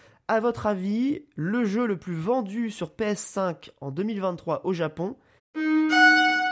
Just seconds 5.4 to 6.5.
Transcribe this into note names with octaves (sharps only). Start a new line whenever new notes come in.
D#4
F#5